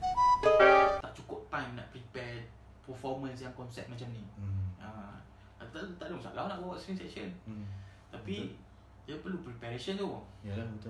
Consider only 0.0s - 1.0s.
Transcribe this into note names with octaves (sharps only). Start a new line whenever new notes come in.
F#5
B5
G#4 A4 D#5
C#4 G4 D5